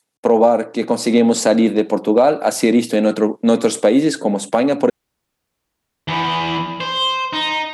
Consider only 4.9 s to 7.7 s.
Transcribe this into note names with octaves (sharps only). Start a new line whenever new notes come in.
E2 E3
C5
D#4